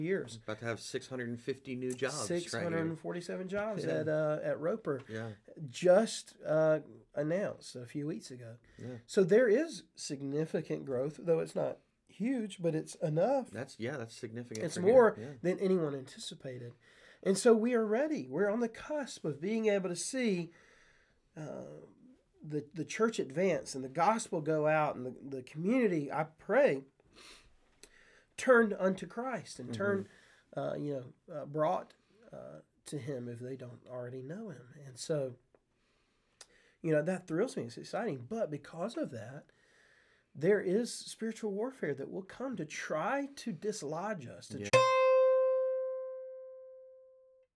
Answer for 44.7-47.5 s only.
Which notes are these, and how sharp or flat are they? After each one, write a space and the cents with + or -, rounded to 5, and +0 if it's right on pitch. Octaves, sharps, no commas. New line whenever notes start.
C5 -10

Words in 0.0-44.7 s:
years. About to have 650 new jobs. right 647 jobs Yeah. at uh, at Roper Yeah. just uh, announced a few weeks ago. Yeah. So there is significant growth, though it's not huge, but it's enough. That's yeah. That's significant. It's more. Yeah. than anyone anticipated. And so we are ready. We're on the cusp of being able to see uh, the, the church advance and the gospel go out and the, the community, I pray, turned unto Christ and turn, uh, you know, uh, brought uh, to Him if they don't already know Him. And so, you know, that thrills me. It's exciting. But because of that, there is spiritual warfare that will come to try to dislodge us, to Yeah.